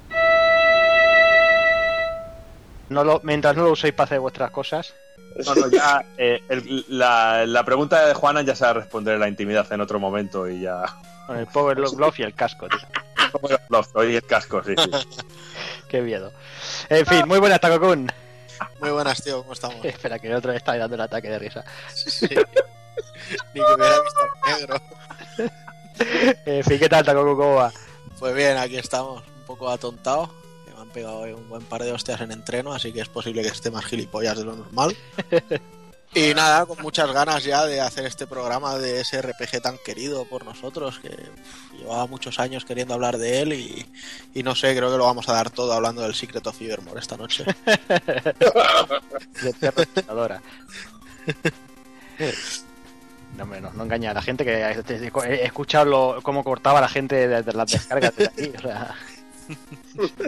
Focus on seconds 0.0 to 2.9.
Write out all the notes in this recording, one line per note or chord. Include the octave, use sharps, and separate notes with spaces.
E5 B6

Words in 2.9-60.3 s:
no lo, mientras no lo uséis para hacer vuestras cosas. No, no, ya, eh, el- la, la pregunta de Juana ya se va a responder en la intimidad en otro momento y ya. Con el Power Glove y el casco, tío. Hoy el casco, sí, sí. Qué miedo. En fin, muy buenas, Takokun. Muy buenas, tío, ¿cómo estamos? Espera, que el otro está dando el ataque de risa. Sí. Ni que hubiera visto negro. En fin, ¿qué tal, Takokun? ¿Cómo va? Pues bien, aquí estamos, un poco atontado. que Me han pegado hoy un buen par de hostias en entreno, así que es posible que esté más gilipollas de lo normal. Y nada, con muchas ganas ya de hacer este programa de ese RPG tan querido por nosotros, que uf, llevaba muchos años queriendo hablar de él y, y no sé, creo que lo vamos a dar todo hablando del Secret of Evermore esta noche. De. No, hombre, no, no engaña a la gente que he escuchado lo- cómo cortaba la gente de, de las descargas de aquí. o sea.